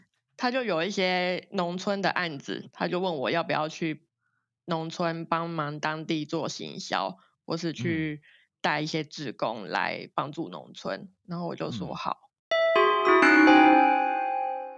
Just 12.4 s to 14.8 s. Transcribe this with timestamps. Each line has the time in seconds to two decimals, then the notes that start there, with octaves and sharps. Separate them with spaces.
12.51 E5
12.76 F#4 G#4 C6
13.05 E4 F#4 D#6
13.22 C#4 D#4 F#6 C7 D7
13.47 C5 G5 G#5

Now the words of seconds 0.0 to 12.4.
他就有一些农村的案子，他就问我要不要去农村帮忙当地做行销，或是去带一些志工来帮助农村。然后我就说嗯好。